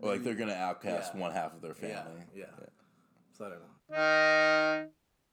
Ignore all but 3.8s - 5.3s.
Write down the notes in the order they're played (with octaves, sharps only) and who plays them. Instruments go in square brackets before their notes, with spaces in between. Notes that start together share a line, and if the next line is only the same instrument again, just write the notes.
[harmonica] D#3 D#4